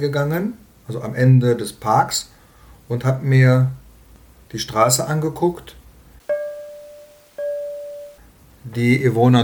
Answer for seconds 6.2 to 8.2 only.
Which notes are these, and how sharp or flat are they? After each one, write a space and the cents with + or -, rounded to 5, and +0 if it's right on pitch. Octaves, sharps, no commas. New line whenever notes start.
D5 +5
D5 -20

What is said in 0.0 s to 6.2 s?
gegangen, also am Ende des Parks und habe mir die Straße angeguckt,